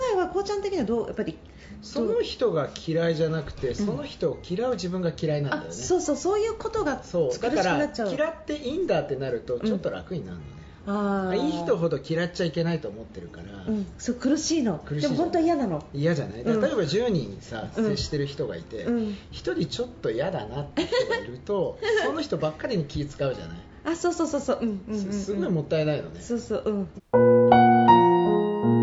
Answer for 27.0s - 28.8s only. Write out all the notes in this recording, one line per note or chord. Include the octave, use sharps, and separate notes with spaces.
A#2 B4
A#2 F#5
F3 A#5
G#3
A#2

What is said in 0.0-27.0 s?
えはこうちゃん的にはどうやっぱりその人が嫌いじゃなくて、その人を嫌う自分が嫌いなんだよね。あそうそうそういうことが苦しそう。くだからなっちゃう。嫌っていいんだってなるとちょっと楽になるのね、あー。いい人ほど嫌っちゃいけないと思ってるから、うん、そう苦しいの。苦しいでも本当は嫌なの。嫌じゃない、うん。例えば10人さ、うん。接してる人がいて、うん。1人ちょっと嫌だなって人がいると その人ばっかりに気使うじゃない、あそうそうそうそう。うんうんうんうん。すすごいもったいないのね、そうそううん。